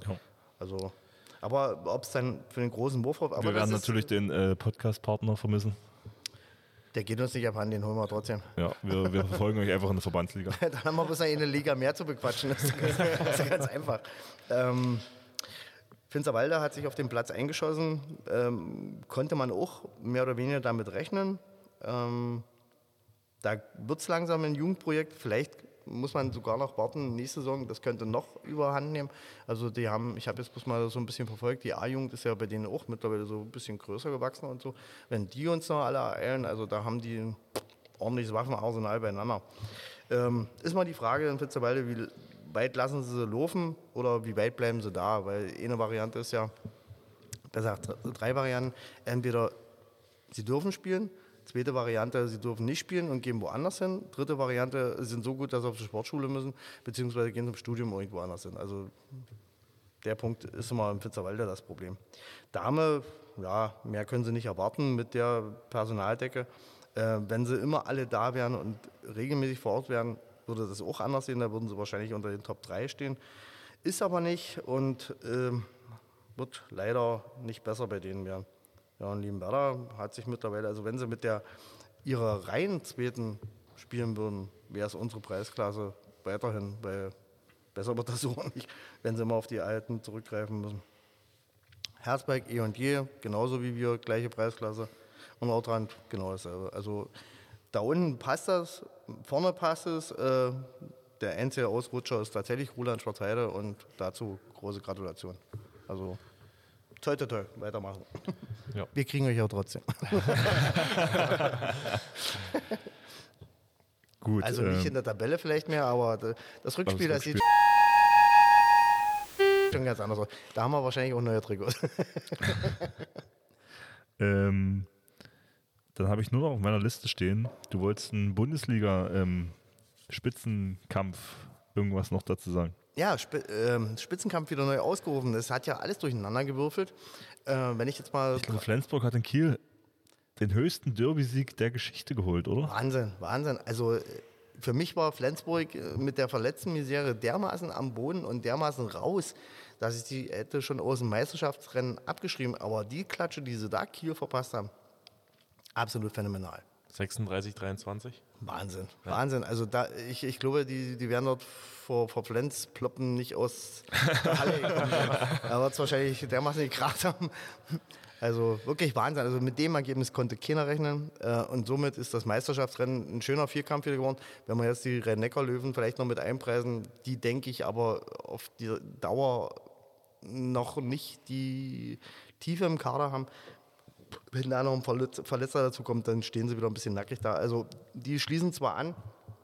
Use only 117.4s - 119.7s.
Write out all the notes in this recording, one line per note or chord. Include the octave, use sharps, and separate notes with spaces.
G#5 A#5
G4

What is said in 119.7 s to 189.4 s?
schon ganz anders aus. Da haben wir wahrscheinlich auch neue Trikots. ähm, dann habe ich nur noch auf meiner Liste stehen, du wolltest einen Bundesliga-Spitzenkampf ähm, irgendwas noch dazu sagen. Ja, Sp äh, Spitzenkampf wieder neu ausgerufen. Das hat ja alles durcheinander gewürfelt. Äh, wenn ich jetzt mal. Ich glaube, Flensburg hat in Kiel den höchsten Derby-Sieg der Geschichte geholt, oder? Wahnsinn, Wahnsinn. Also äh, für mich war Flensburg äh, mit der verletzten Misere dermaßen am Boden und dermaßen raus, dass ich die hätte schon aus dem Meisterschaftsrennen abgeschrieben. Aber die Klatsche, die sie da Kiel verpasst haben, absolut phänomenal. 36, 23? Wahnsinn, ja. Wahnsinn. Also da, ich, ich glaube, die, die werden dort vor, vor Flens ploppen nicht aus der Halle gekommen. da wird es wahrscheinlich dermaßen gekracht haben. Also wirklich Wahnsinn. Also mit dem Ergebnis konnte keiner rechnen. Äh, und somit ist das Meisterschaftsrennen ein schöner Vierkampf wieder geworden. Wenn wir jetzt die Rhein-Neckar-Löwen vielleicht noch mit einpreisen, die denke ich aber auf die Dauer noch nicht die Tiefe im Kader haben. Wenn da noch ein Verletzer dazu kommt, dann stehen sie wieder ein bisschen nackig da. Also die schließen zwar an,